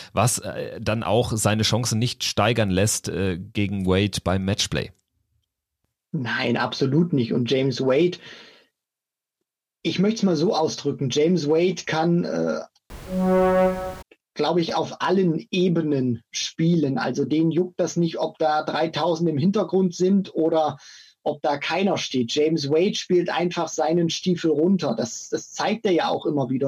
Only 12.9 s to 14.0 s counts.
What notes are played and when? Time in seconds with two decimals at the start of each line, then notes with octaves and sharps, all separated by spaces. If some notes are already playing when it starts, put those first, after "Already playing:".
13.09 F#3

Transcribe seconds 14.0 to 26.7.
glaube ich, auf allen Ebenen spielen. Also den juckt das nicht, ob da 3000 im Hintergrund sind oder ob da keiner steht. James Wade spielt einfach seinen Stiefel runter. Das, das zeigt er ja auch immer wieder.